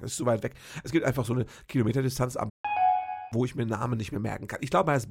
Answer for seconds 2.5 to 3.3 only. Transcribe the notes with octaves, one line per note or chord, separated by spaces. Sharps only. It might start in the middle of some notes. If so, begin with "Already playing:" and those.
G#5
F#5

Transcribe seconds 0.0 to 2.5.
das ist zu weit weg. Es gibt einfach so eine Kilometerdistanz ab,